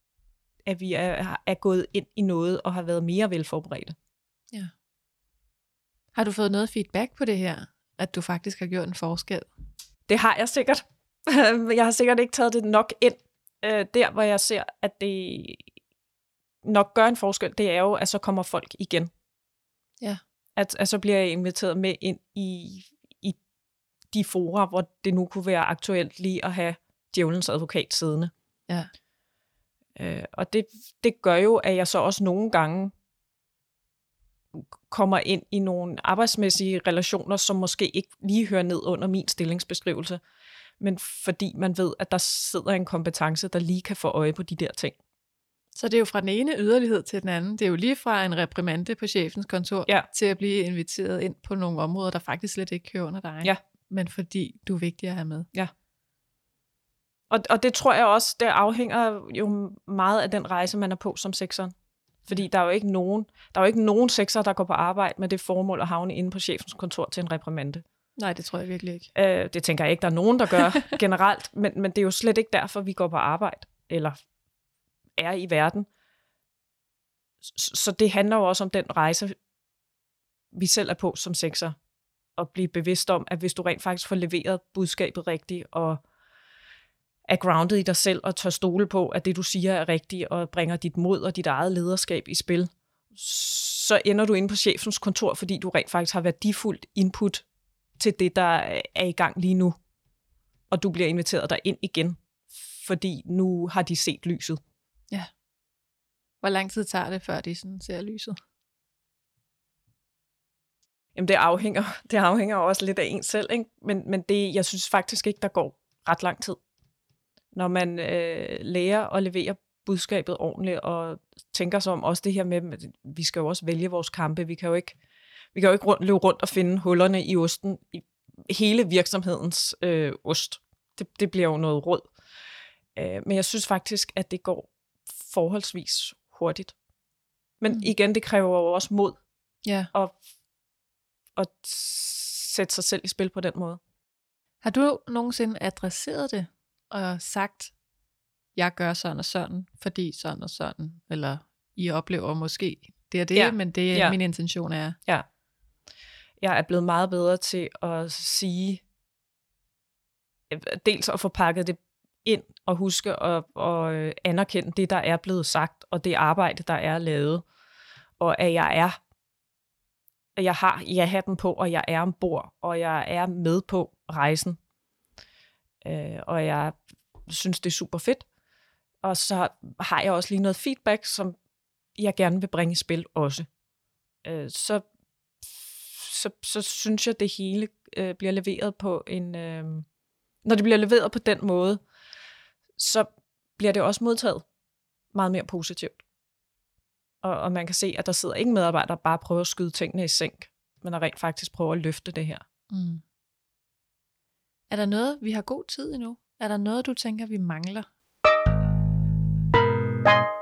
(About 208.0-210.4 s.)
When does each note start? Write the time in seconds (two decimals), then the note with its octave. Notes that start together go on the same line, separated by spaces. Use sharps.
208.25 D#5 D6 E6
208.46 G#1
209.54 G#2 B2 A#4 B5
210.05 D#5 G#5 C6